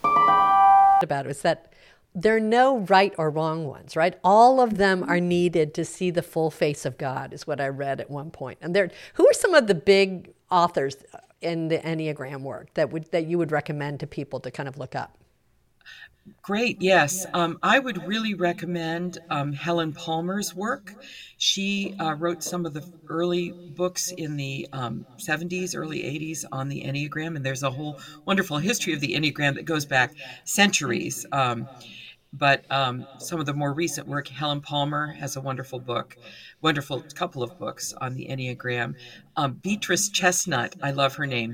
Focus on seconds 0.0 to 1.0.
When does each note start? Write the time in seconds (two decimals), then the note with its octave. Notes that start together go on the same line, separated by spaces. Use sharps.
0.04 D6
0.16 B5
0.28 G5